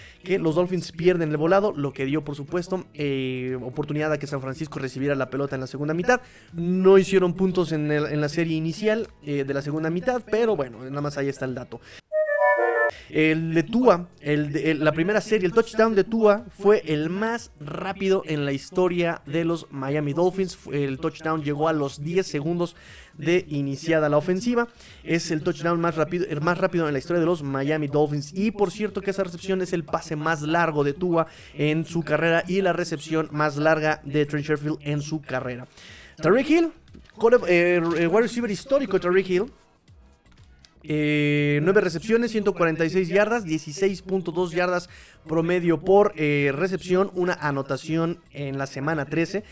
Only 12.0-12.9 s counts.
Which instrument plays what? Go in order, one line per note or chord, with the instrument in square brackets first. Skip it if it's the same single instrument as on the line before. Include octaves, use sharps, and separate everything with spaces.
[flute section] D#5
D5
D5 F#5 B5
F4 A#4 B4 F5
A4 D5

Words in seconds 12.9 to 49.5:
El de Tua, la primera serie, el touchdown de Tua fue el más rápido en la historia de los Miami Dolphins. El touchdown llegó a los 10 segundos de iniciada la ofensiva. Es el touchdown más rápido, el más rápido en la historia de los Miami Dolphins. Y por cierto que esa recepción es el pase más largo de Tua en su carrera y la recepción más larga de Trent Sherfield en su carrera. Tariq Hill, eh, wide receiver histórico Tariq Hill. 9 eh, recepciones, 146 yardas, 16.2 yardas promedio por eh, recepción, una anotación en la semana 13.